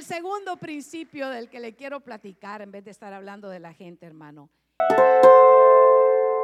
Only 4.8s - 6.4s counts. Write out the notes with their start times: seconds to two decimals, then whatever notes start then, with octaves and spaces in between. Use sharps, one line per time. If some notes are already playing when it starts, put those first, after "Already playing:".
Already playing: E5 F#5
4.90 A4
4.98 C5
5.23 C5